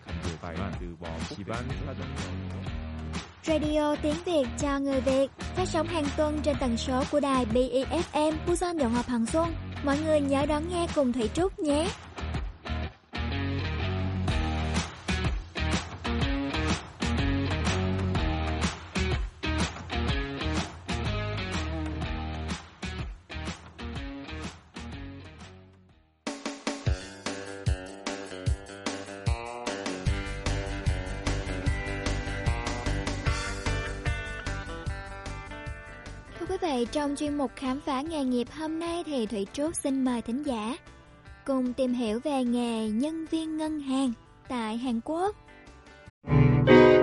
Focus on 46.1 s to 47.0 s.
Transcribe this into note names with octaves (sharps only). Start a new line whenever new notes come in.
B1 E2 D3
B3 D#4 F#4 G#4 B4 C5